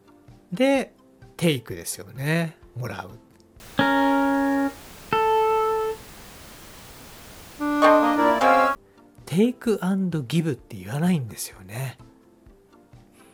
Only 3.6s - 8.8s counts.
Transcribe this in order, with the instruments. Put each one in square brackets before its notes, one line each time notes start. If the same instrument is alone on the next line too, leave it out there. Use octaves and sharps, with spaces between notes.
[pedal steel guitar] C#4 A#4
A4
[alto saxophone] D4
[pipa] C4 A4 C#6 [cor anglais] D#5
[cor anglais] A#3 [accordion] D#5
[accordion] A#2 E4 D5 [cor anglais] A#4
[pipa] B2 G#3 A#3 [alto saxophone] C4 [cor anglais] C#4 [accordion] F5 E6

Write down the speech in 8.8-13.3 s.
テイクアンドギブって言わないんですよね。